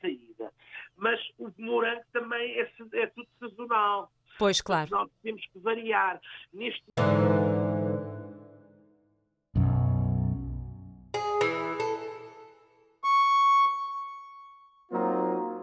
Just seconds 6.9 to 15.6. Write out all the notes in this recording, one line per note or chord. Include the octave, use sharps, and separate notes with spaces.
G#2 D3 E3
B1 F#2
G#4
E3
A4
C#6
F#3 A#3 C4 D#4 F4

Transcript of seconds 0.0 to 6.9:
saída. Mas o morango também é, é tudo sazonal. Pois, claro. Nós temos que variar. Neste